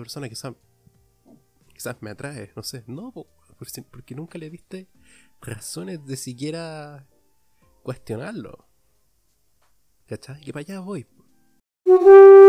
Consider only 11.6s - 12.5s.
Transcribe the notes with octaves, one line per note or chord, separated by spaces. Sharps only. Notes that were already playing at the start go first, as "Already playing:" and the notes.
F#4
F#4
G4